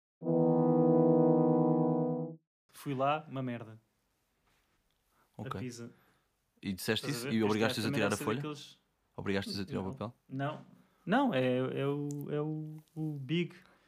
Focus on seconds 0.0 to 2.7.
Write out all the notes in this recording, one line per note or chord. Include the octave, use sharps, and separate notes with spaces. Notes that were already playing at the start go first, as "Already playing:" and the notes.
D#3 E3 B3